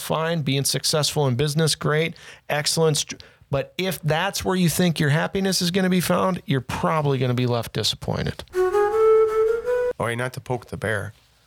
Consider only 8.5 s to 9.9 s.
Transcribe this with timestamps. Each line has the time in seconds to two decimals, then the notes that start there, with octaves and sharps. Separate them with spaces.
8.55 F#4
8.72 G#4
8.91 A4
9.27 A4
9.46 A#4
9.64 B4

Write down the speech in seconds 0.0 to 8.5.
fine. Being successful in business, great. Excellence. But if that's where you think your happiness is going to be found, you're probably going to be left disappointed.